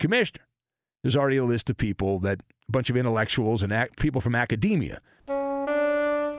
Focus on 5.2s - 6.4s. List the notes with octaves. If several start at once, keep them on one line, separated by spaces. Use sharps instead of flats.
C#4
D4